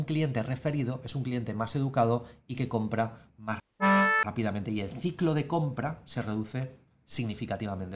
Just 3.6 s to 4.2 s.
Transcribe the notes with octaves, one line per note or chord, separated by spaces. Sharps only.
G3 A4